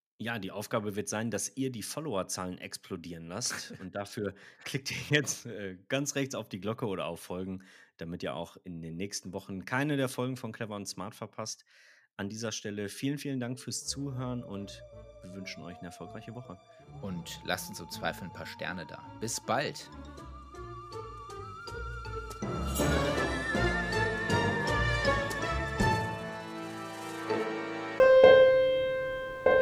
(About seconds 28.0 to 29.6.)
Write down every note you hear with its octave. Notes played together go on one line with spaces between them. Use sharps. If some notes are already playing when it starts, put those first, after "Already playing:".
Already playing: C5
C5
C5